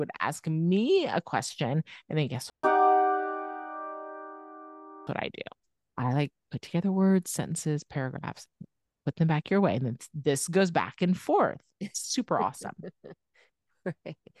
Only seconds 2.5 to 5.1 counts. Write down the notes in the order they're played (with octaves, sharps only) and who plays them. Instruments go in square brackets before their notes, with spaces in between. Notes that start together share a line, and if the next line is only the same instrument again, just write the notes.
[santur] D#4 G4 D5 F#5